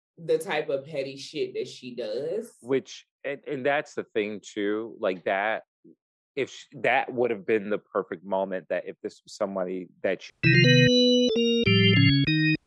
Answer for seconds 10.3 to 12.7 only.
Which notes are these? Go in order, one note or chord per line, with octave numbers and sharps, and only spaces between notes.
C3 D#3 E3 E4
F3 F4
B3 B4
A4
A#3 A#4
A2 F3 G3 G4
C#3 C#4
D#3 D#4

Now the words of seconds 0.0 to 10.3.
the type of petty shit that she does. Which and, and that's the thing too, like that if she, that would have been the perfect moment that if this was somebody that